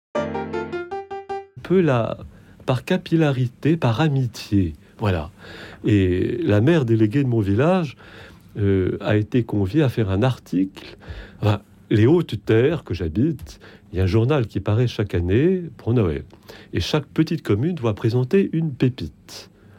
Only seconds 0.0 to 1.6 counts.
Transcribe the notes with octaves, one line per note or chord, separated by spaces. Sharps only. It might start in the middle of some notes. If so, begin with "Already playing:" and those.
F2 D#3 A3 A#4 D5
G4 A#4
F4 A4
F4
G4
G4
G4